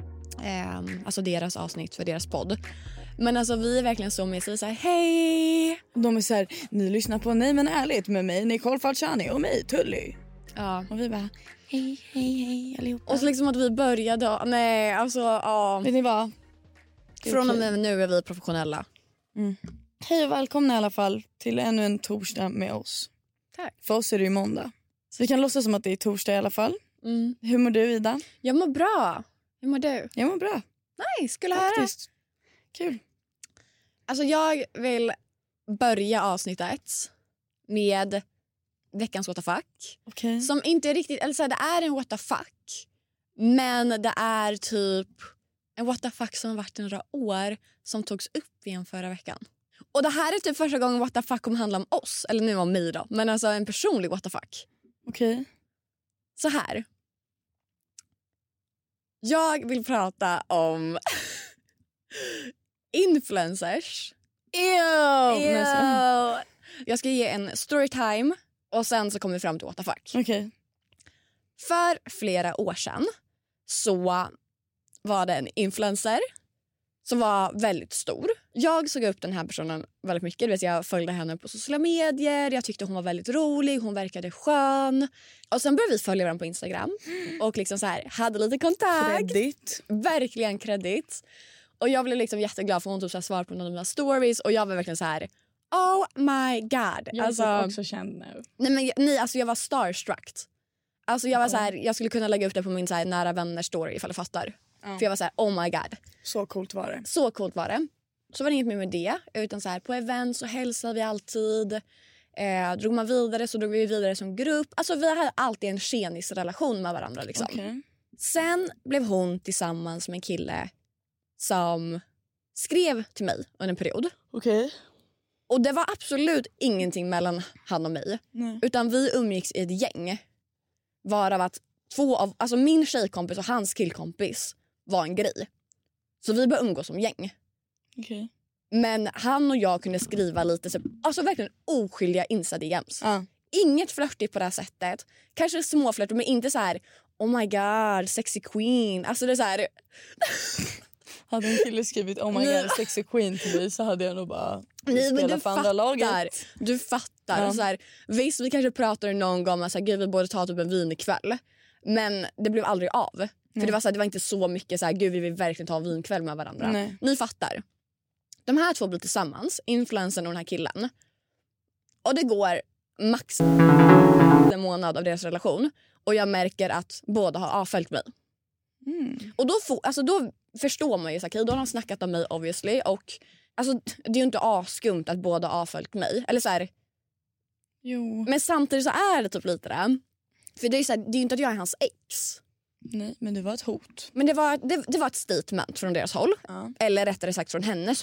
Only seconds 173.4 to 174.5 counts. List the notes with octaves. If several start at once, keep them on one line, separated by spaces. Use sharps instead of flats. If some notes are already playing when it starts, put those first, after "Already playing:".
Already playing: C#3 E3
E3
D3
C#3 E3
D3 F#3
C#3 E3
D3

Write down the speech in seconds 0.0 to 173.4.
Ehm, alltså deras avsnitt för deras podd. Men alltså vi är verkligen så mesiga. Så här, hej! De är så här, ni lyssnar på Nej men ärligt med mig, Nicole Falciani och mig, Tully. Ja. Och vi bara, hej, hej, hej allihopa. Och så liksom att vi började... Nej, alltså ja. Vet ni vad? Från och med nu är vi professionella. Hej och välkomna i alla fall till ännu en torsdag med oss. Tack. För oss är det ju måndag. Så vi kan låtsas som att det är torsdag i alla fall. Mm. Hur mår du Ida? Jag mår bra. Hur mår du? Jag mår bra Nej, skulle höra. Kul. Alltså jag vill börja avsnittet med veckans what the fuck. Okej. Som inte riktigt, eller så här, det är en what the fuck. Men det är typ en what the fuck som har varit i några år som togs upp igen förra veckan. Och det här är typ första gången what the fuck kommer handla om oss. Eller nu om mig då. Men alltså en personlig what the fuck. Okej. Så här. Jag vill prata om influencers. Ew! Ew. Jag ska ge en storytime och sen så kommer vi fram till what the fuck. Okej. För flera år sedan så var det en influencer som var väldigt stor. Jag såg upp den här personen väldigt mycket. Du vet, jag följde henne på sociala medier. Jag tyckte hon var väldigt rolig. Hon verkade skön. Och Sen började vi följa varandra på Instagram och liksom så här, hade lite kontakt. Kredit. Verkligen kredit. Och Jag blev liksom jätteglad för hon typ så här svarade på någon av mina stories och jag var verkligen så här Oh my god. Jag är alltså, typ också känd nu. Nej, men, nej, alltså jag var starstruck. Alltså jag var så här, jag skulle kunna lägga upp det på min så här, nära vänner story ifall du fattar. För jag var så här, oh my god. Så coolt var det. Så coolt var det. Så var det inget mer med det. Utan så här, på event så hälsade vi alltid. Eh, drog man vidare så drog vi vidare som grupp. Alltså vi hade alltid en tjenisrelation med varandra. Liksom. Okej. Sen blev hon tillsammans med en kille som skrev till mig under en period. Okej. Och det var absolut ingenting mellan han och mig. Nej. Utan vi umgicks i ett gäng. Varav att två av, alltså min tjejkompis och hans killkompis var en grej. Så vi började umgås som gäng. Okej. Men han och jag kunde skriva lite, så, alltså verkligen oskyldiga insta-DMs. Ja. Inget flörtigt på det här sättet. Kanske småflörtigt men inte så här oh my god, sexy queen. Alltså det är så här, Hade en kille skrivit oh my god sexy queen till mig så hade jag nog bara Nej, men du fattar. Du fattar. Ja. Så här, visst, vi kanske pratade någon gång om att vi borde ta typ en vin ikväll. Men det blev aldrig av. För det var, så här, det var inte så mycket så här, gud vi vill verkligen ta en vinkväll med varandra. Nej. Ni fattar. De här två blir tillsammans, influensen och den här killen. Och det går max